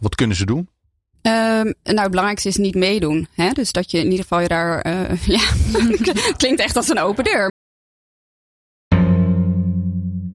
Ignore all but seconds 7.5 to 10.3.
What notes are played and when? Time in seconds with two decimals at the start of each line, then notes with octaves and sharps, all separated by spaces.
8.92 F#2 F3